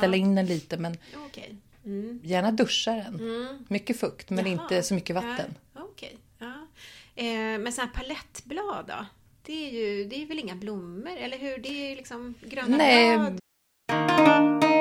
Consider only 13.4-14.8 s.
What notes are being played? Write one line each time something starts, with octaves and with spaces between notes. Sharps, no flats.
D#3 A#3
F4
D#4
D4
D#4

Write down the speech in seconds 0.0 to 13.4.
ställa in den lite. Men Okej. Mm. gärna duscha den. Mycket fukt, men Jaha. inte så mycket vatten. Ja, Okej. Ja. Eh, men sådana här palettblad då? Det är ju det är väl inga blommor, eller hur? Det är ju liksom gröna Nej, blad.